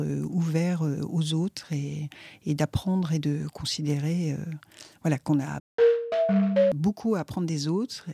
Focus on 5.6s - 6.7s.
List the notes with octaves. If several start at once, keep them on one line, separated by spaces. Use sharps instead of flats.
A#4
E5
G3
C#5